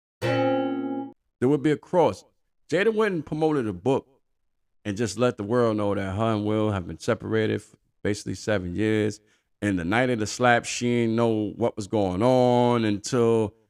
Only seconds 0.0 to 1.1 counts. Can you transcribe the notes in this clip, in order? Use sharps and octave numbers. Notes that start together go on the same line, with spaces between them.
A#2 C4 C#4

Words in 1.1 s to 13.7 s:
There would be a cross. Jada went and promoted a book and just let the world know that her and Will have been separated for basically seven years. And the night of the slap, she didn't know what was going on until